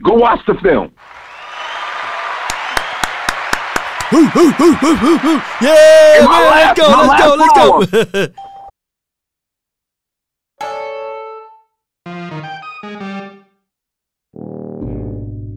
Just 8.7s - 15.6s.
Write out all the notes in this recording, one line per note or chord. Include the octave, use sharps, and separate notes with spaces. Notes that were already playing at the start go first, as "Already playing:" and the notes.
A4 C#5 D5 G#5
F3
D#3
G5
D#6
G#3
G3
D#1
G#1 B2 D4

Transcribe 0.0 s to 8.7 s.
Go watch the film. Yeah, man, last- let's go, let's go, last let's go.